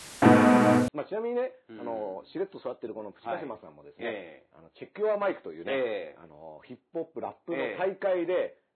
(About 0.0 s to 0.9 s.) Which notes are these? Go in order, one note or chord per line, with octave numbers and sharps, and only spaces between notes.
G#2 B2 A3 B3 D#4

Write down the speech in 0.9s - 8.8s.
まあ、ちなみにね、うん。あの、しれっと座ってるこのプチカシマさんもですね、はい。ええあの、チェックヨアマイクというね、ええ。あの、ヒップホップ、ラップの大会で、